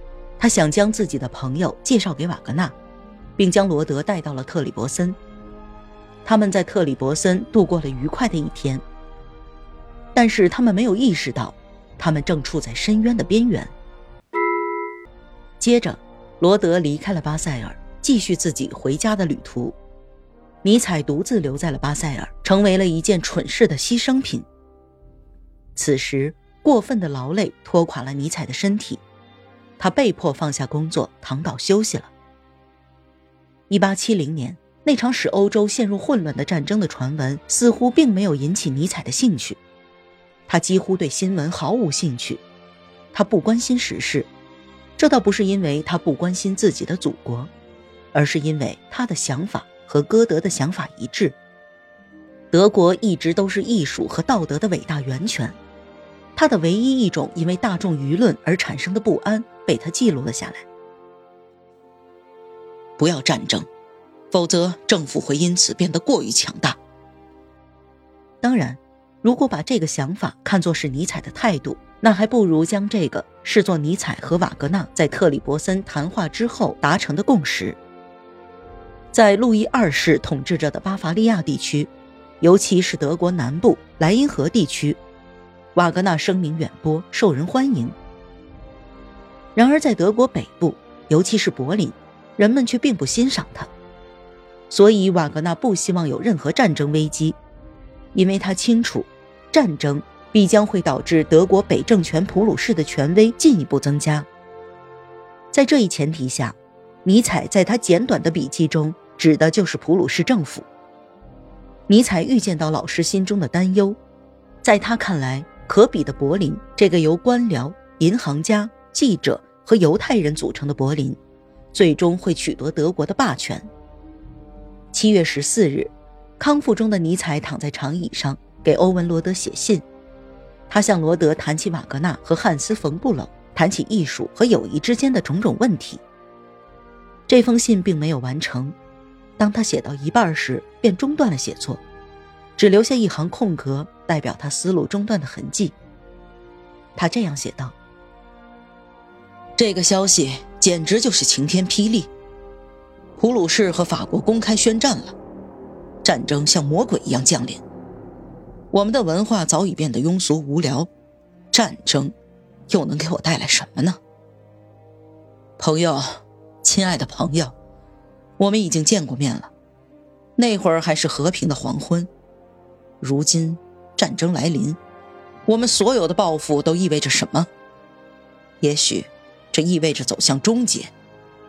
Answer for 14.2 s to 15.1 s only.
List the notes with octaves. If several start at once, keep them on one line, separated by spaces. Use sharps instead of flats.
F4 G#4 B5 E6 B6 C7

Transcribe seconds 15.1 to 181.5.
接着，罗德离开了巴塞尔，继续自己回家的旅途。尼采独自留在了巴塞尔，成为了一件蠢事的牺牲品。此时。过分的劳累拖垮了尼采的身体，他被迫放下工作，躺倒休息了。一八七零年，那场使欧洲陷入混乱的战争的传闻似乎并没有引起尼采的兴趣，他几乎对新闻毫无兴趣，他不关心时事，这倒不是因为他不关心自己的祖国，而是因为他的想法和歌德的想法一致。德国一直都是艺术和道德的伟大源泉。他的唯一一种因为大众舆论而产生的不安被他记录了下来。不要战争，否则政府会因此变得过于强大。当然，如果把这个想法看作是尼采的态度，那还不如将这个视作尼采和瓦格纳在特里伯森谈话之后达成的共识。在路易二世统治着的巴伐利亚地区，尤其是德国南部莱茵河地区。瓦格纳声名远播，受人欢迎。然而，在德国北部，尤其是柏林，人们却并不欣赏他。所以，瓦格纳不希望有任何战争危机，因为他清楚，战争必将会导致德国北政权普鲁士的权威进一步增加。在这一前提下，尼采在他简短的笔记中指的就是普鲁士政府。尼采预见到老师心中的担忧，在他看来。可比的柏林，这个由官僚、银行家、记者和犹太人组成的柏林，最终会取得德国的霸权。七月十四日，康复中的尼采躺在长椅上，给欧文·罗德写信。他向罗德谈起瓦格纳和汉斯·冯布勒，谈起艺术和友谊之间的种种问题。这封信并没有完成，当他写到一半时，便中断了写作。只留下一行空格，代表他思路中断的痕迹。他这样写道：“这个消息简直就是晴天霹雳！普鲁士和法国公开宣战了，战争像魔鬼一样降临。我们的文化早已变得庸俗无聊，战争又能给我带来什么呢？朋友，亲爱的朋友，我们已经见过面了，那会儿还是和平的黄昏。”如今，战争来临，我们所有的抱负都意味着什么？也许，这意味着走向终结。